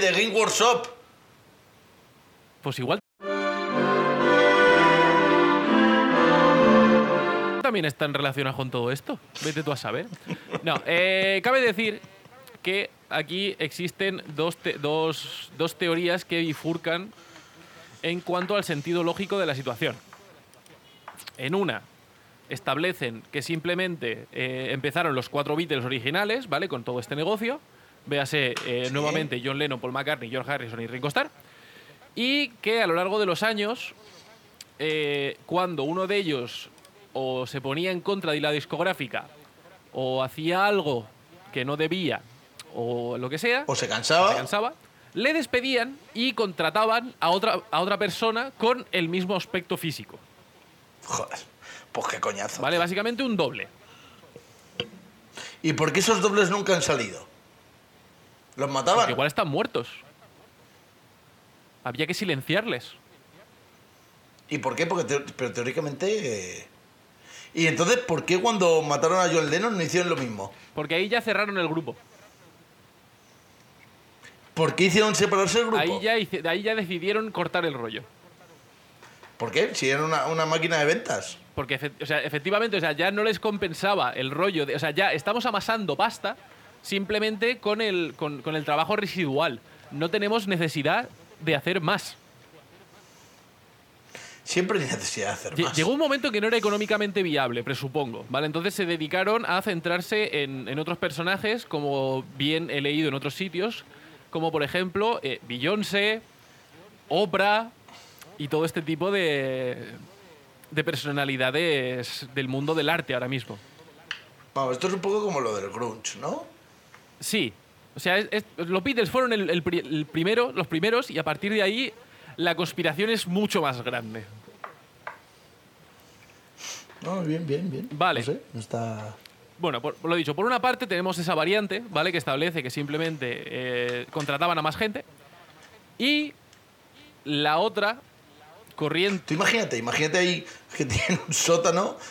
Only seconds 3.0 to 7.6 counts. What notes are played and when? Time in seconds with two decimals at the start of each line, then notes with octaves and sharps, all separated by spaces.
3.22 G3 D4 F4 D5
3.70 D3 G3 B3 F4 C5
4.18 G3 D4 F4 B4
4.66 E3 G3 C4 F4
5.14 G3 D4 F4
5.62 A3 C4 E4
6.09 E3 B3 D4 F4 C5
6.58 D3 A3 D4 F4
7.06 D3 G3 D4 F4